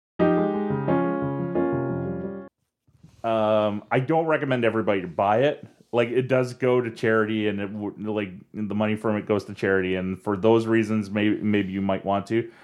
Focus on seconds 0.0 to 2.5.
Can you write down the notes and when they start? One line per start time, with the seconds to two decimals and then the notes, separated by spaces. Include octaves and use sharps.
0.19 F3 D#4 G4
0.37 G#3
0.54 G#3
0.70 C#3
0.87 F3 C#4 F4
1.04 G#3
1.22 C#3
1.39 F3
1.55 A#3 C#4 F4
1.72 C3
1.89 F2
2.06 G3
2.24 G3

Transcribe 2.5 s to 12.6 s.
um, I don't recommend everybody to buy it. Like it does go to charity, and it like the money from it goes to charity, and for those reasons, maybe maybe you might want to.